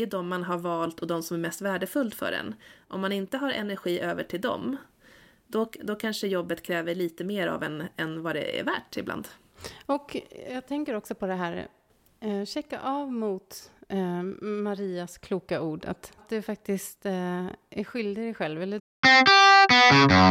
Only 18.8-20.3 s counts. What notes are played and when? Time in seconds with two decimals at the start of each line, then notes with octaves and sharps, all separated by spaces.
19.05 C4
19.27 G4
19.70 B3
19.91 C#3
20.10 F#2